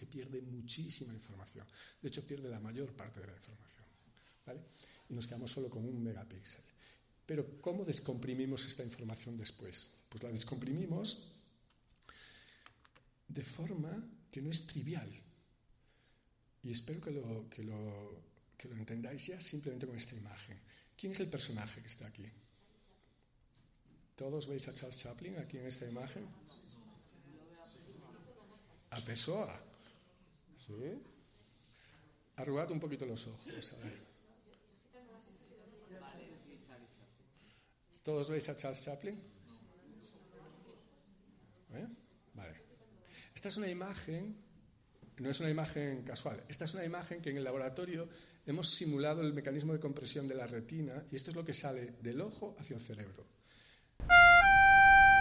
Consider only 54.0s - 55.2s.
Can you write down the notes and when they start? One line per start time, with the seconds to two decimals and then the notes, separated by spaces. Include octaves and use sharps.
54.11 F5
54.42 G5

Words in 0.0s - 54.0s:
pierde muchísima información. De hecho, pierde la mayor parte de la información. Y nos quedamos solo con un megapíxel. Pero, ¿cómo descomprimimos esta información después? Pues la descomprimimos de forma que no es trivial. Y espero que lo, que lo, que lo entendáis ya simplemente con esta imagen. ¿Quién es el personaje que está aquí? ¿Todos veis a Charles Chaplin aquí en esta imagen? A Pessoa. ¿Sí? Arrugad un poquito los ojos. ¿Todos veis a Charles Chaplin? ¿Eh? Vale. Esta es una imagen, no es una imagen casual, esta es una imagen que en el laboratorio hemos simulado el mecanismo de compresión de la retina y esto es lo que sale del ojo hacia el cerebro.